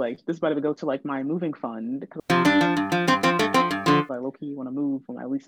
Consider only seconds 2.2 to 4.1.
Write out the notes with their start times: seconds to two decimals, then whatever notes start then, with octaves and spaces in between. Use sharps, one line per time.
2.30 C3 F3
2.45 G2 D4
2.61 F3
2.77 G2
2.92 F3
3.07 G2 C4
3.23 F3 C4
3.39 G2 A3
3.54 F3 C4
3.71 G2
3.86 D3 F3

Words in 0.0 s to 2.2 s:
like, this is about to go to like my moving fund because